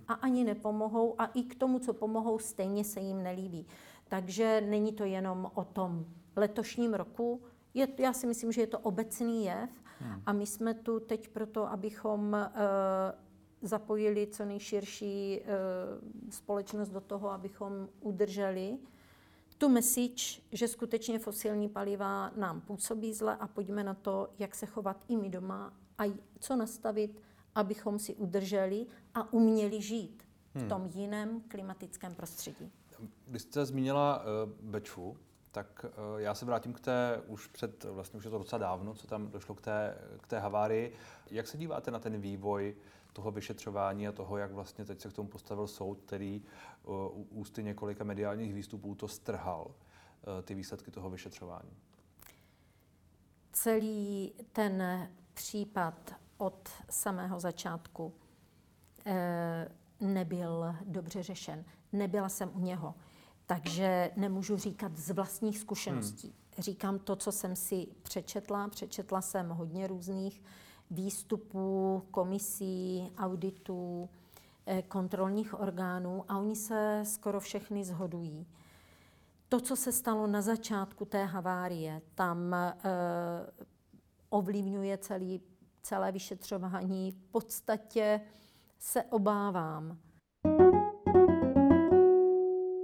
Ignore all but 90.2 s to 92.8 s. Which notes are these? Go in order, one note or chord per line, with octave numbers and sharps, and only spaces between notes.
D#4
F#4
G#4
G#4
F#4
E4
C4
C#4
E4
F#4